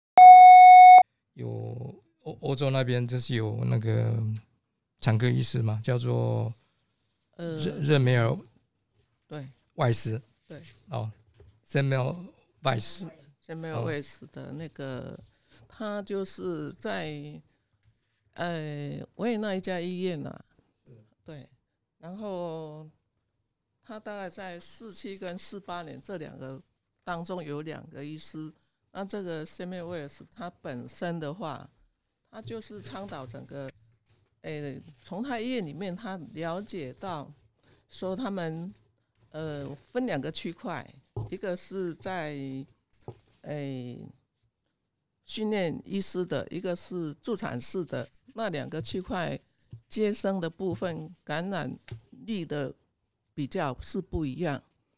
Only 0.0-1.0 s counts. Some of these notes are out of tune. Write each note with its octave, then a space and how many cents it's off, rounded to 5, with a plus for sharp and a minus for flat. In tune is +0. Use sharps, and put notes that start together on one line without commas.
F#5 -15